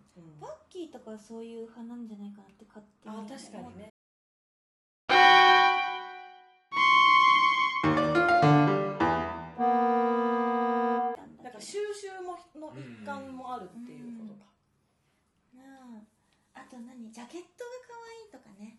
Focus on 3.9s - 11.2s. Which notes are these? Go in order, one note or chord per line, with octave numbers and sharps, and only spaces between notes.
F#4 G5 B5
C6 C#6
D#2
D5
F4
F5
D3
G3
E2
A#3 B3